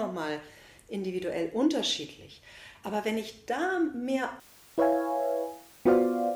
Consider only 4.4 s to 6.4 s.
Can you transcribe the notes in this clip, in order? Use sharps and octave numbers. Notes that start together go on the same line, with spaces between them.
E4 B4 C#5 E5 F5 G#5
B3 F4 F#4 C5 D5 F5